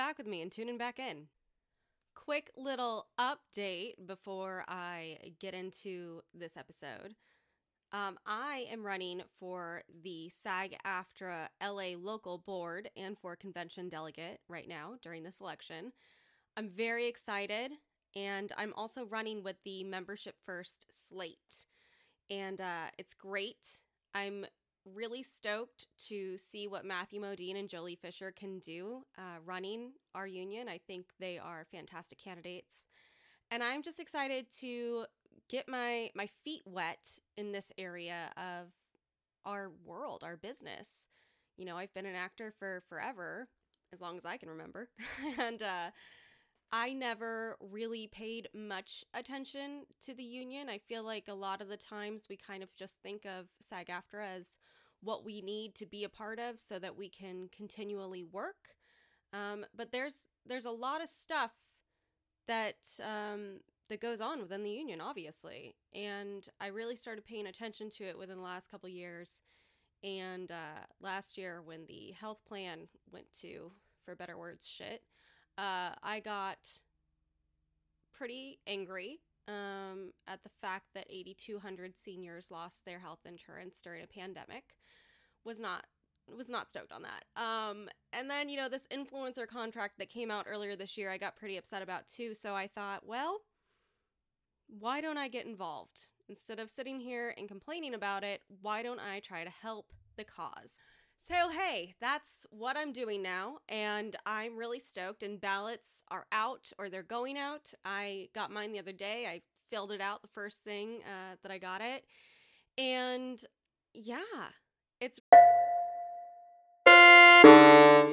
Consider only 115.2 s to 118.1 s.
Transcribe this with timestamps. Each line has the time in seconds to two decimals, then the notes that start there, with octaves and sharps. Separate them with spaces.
115.33 F5
116.86 F4 C5
117.44 D3 D#4 G#4 A4